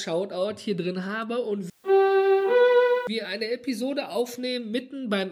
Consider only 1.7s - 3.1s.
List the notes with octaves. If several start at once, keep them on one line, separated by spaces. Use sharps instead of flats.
G4
B4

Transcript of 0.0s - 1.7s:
Shoutout hier drin habe und